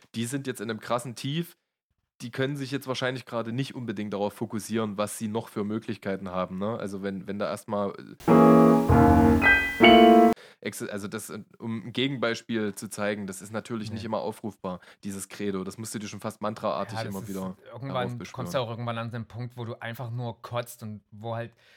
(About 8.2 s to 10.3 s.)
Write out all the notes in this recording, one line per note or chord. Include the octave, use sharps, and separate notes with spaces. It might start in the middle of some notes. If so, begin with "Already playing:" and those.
E3 A#3 C#4 G#4
F#1 D#2
G6 B6 D#7
A3 A#3 E4 F4 C#7 F#7